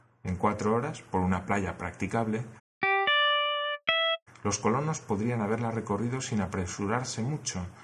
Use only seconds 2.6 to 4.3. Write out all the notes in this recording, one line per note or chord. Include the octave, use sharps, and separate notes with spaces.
G4
D5
E5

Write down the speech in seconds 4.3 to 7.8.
los colonos podrían haberla recorrido sin apresurarse mucho,